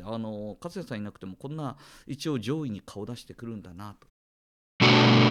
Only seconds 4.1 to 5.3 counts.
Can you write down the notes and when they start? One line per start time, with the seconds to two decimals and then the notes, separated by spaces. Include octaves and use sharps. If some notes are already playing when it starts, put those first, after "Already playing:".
4.81 B2 A3 D4 F#4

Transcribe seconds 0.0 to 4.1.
あの勝谷さんいなくてもこんな一応上位に顔出してくるんだなと。